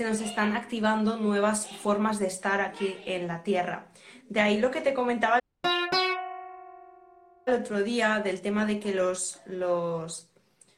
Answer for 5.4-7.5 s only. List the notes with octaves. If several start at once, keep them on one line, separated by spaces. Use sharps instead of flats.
F4
F#4